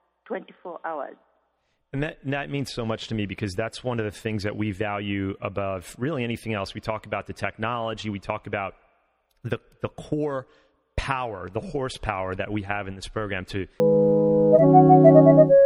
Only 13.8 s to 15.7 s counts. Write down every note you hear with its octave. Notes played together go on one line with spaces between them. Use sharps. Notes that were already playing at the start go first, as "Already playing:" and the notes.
Already playing: D#3 G#3 D#4 G#4 B4
D#5
D#3 F#3 C#4 F#4 E5
F#5
F#5
E5
D#5
E5
D#5
C#5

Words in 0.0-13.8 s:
24 hours. And that, and that means so much to me because that's one of the things that we value above really anything else. We talk about the technology, we talk about the, the core power, the horsepower that we have in this program to